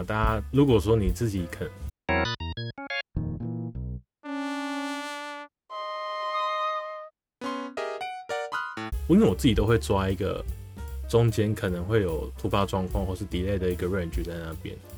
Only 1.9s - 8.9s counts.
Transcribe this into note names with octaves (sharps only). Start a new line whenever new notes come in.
E2 F#3 C4 E4 A#4 C#5
A#2 B5 D#6 F#6 A6
E2 A#5
A#2 G#6
C#4
C#5 F5 G#5
D#1 F2 A#2 D#3
A#2 D3 E3
B1
C#4 D4
D#5 C6
D#6
B3 C#4 C6
G4 G#4 A#4 D#5 E5
F#5 D7
A#4 D5 F#5
B5 C6 D#6 F6 F#6
A2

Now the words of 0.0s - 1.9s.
大家如果说你自己肯，